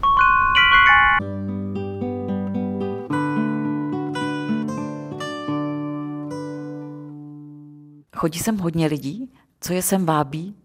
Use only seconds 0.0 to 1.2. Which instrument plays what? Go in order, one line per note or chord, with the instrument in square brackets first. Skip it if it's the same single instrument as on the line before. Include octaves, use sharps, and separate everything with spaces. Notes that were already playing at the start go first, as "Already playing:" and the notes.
[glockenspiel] C#6
C6 F#6 D#7
F6 B6 D7 D#7 F#7
C#6 F#6 C7
G#5 C#6 A6 C#7